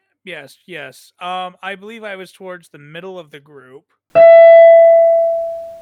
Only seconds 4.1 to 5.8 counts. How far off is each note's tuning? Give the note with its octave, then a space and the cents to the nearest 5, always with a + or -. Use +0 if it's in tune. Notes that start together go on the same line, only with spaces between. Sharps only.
E5 +20